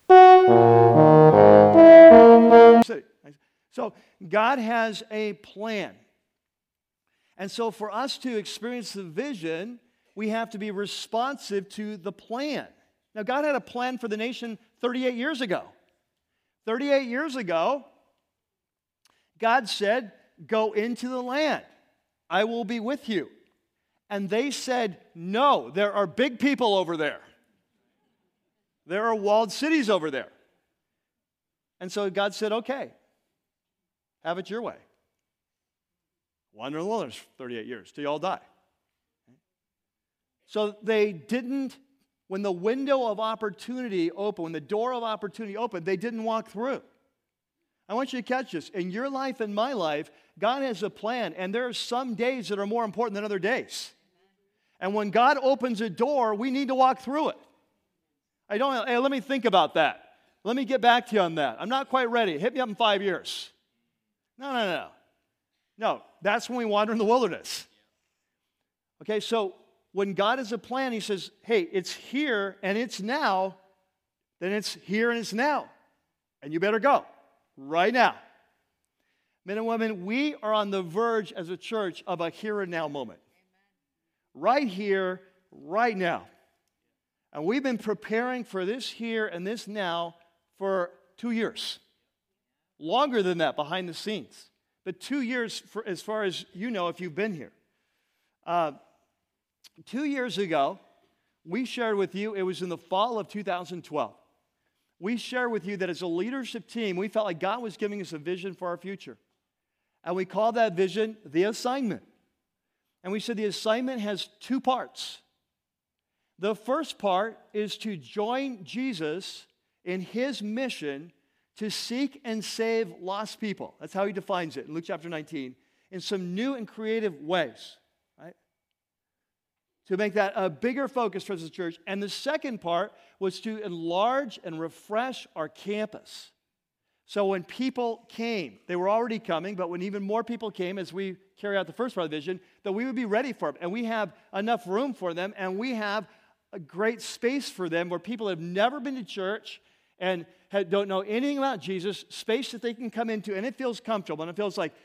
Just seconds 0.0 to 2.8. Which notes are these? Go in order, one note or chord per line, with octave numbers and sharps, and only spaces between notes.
F#4
A#2
D#3
G#2
E4
A#3
A#3